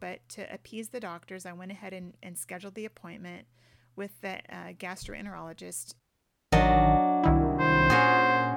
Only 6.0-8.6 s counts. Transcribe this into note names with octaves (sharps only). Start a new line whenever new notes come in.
A1 D#3 F#3 D4 D#5
C2 D#3 E4
C5
A#2 C#4 F#4 G#4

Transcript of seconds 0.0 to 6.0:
But to appease the doctors, I went ahead and, and scheduled the appointment with the uh, gastroenterologist.